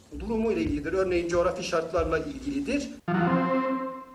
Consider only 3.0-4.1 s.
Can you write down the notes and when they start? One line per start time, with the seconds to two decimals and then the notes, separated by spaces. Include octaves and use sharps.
3.08 F3
3.14 F#3
3.21 F3
3.27 C4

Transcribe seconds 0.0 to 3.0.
durumu ile ilgilidir. Örneğin coğrafi şartlarla ilgilidir